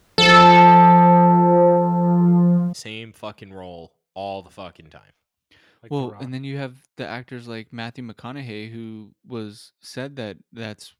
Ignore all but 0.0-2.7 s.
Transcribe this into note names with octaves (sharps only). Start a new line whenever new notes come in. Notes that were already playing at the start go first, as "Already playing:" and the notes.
F3 A4